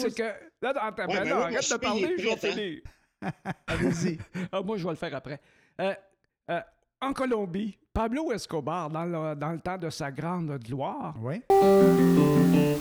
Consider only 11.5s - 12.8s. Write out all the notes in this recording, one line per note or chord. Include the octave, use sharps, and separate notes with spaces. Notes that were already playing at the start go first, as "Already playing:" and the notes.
Already playing: G4
G3
F2
F2
D3
F2
D3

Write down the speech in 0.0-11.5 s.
C'est que, là, Ouais, ben mais là, arrête de parler, je vais hein. finir. Allez-y. Ah, moi, je vais le faire après. Euh, euh, en Colombie, Pablo Escobar, dans le, dans le temps de sa grande gloire, Oui.